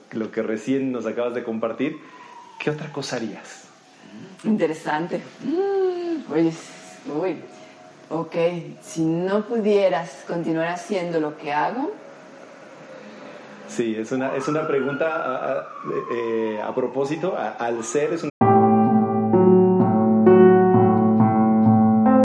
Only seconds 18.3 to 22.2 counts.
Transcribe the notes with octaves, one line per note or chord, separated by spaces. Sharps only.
A2 G4
A2
F#3
A2
F#3 F#4
A2
A2
A2
C4